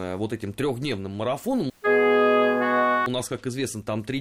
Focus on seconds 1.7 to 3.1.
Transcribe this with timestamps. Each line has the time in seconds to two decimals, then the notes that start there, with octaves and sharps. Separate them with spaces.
1.84 B2 G#3 B3 G#4
2.61 F#4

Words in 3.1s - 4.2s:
у нас, как известно, там три